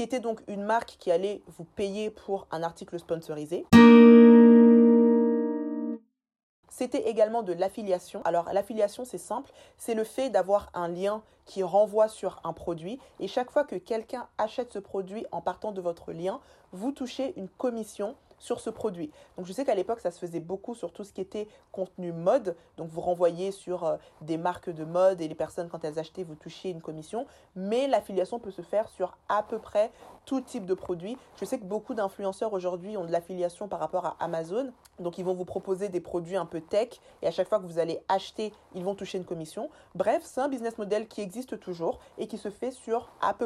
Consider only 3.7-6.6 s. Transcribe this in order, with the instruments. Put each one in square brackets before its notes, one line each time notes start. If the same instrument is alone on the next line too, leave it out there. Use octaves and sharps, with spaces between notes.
[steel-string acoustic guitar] A#3 D4 D#4 A#4